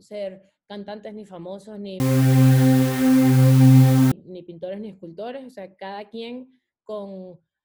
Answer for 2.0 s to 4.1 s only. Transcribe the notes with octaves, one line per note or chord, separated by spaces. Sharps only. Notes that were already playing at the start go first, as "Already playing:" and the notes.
Already playing: C3 C4
C3 C4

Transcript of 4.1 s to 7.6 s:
ni pintores ni escultores. O sea, cada quien con